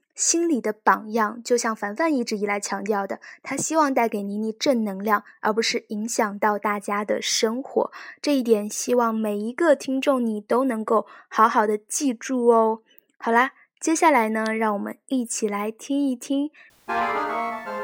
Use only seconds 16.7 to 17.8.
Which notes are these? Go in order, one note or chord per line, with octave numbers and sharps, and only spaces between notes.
A#3 F4 G4 G#5 A5
G#4 A4 D5 F5 B5
D4 D#4 G#4 F6
A#3 E5 C#6
A5
G#3 C5 A5 F6